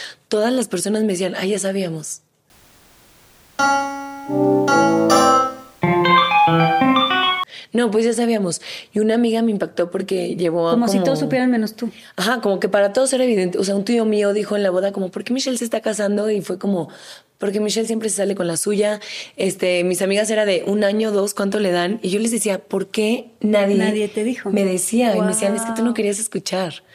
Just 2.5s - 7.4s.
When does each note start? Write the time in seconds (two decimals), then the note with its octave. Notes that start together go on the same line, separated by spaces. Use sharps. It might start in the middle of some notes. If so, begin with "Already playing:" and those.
3.59 C#4
4.28 C3 G3 D4
4.68 A2 E3 C#4
5.10 C4 D5
5.83 F3
6.05 C5
6.18 D6
6.31 G#5
6.47 E3
6.60 G5
6.81 C4
6.96 D6
7.10 F#4
7.23 C#6